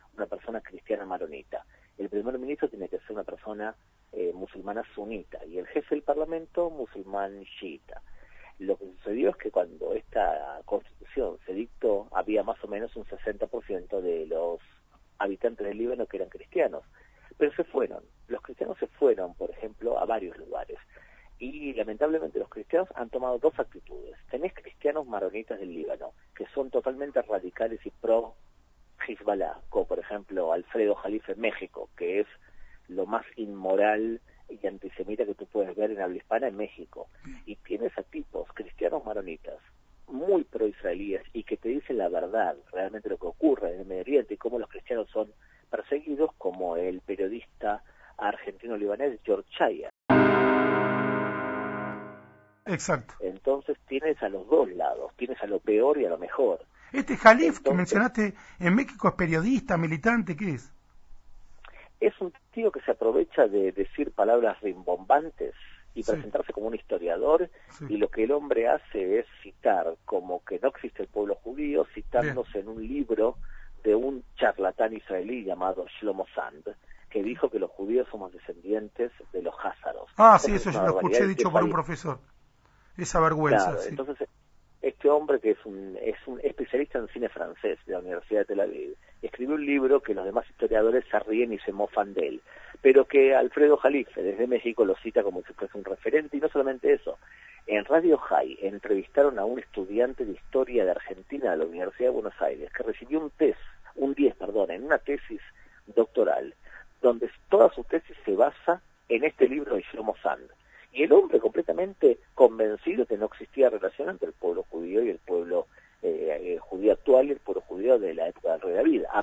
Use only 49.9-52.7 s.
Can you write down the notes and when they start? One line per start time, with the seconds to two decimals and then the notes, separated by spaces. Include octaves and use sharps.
50.10 C2 G#2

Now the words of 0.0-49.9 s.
una persona cristiana maronita, el primer ministro tiene que ser una persona eh, musulmana sunita y el jefe del parlamento musulmán chiita. Lo que sucedió es que cuando esta constitución se dictó había más o menos un 60% de los habitantes del Líbano que eran cristianos, pero se fueron. Los cristianos se fueron, por ejemplo, a varios lugares y lamentablemente los cristianos han tomado dos actitudes. Tenés cristianos maronitas del Líbano, que son totalmente radicales y pro Hezbollah, como por ejemplo Alfredo Jalife en México, que es lo más inmoral y antisemita que tú puedes ver en habla hispana en México. Y tienes a tipos cristianos maronitas muy pro-israelíes y que te dicen la verdad, realmente lo que ocurre en el Medio Oriente y cómo los cristianos son perseguidos, como el periodista argentino-libanés George Chaya.